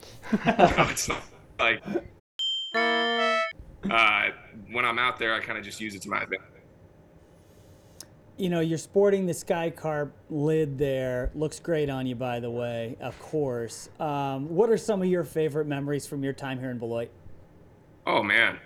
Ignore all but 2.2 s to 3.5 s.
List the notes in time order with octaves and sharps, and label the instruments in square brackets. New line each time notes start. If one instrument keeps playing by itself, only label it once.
[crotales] G7
[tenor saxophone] A#3 [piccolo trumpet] E4 [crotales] A6 C#7
[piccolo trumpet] E5